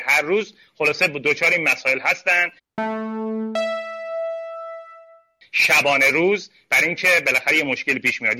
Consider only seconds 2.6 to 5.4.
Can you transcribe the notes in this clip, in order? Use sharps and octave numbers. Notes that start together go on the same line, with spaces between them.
A3
E5